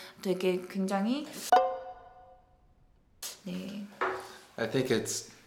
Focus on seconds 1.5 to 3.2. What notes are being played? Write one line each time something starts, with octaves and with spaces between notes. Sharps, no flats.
C5 F#5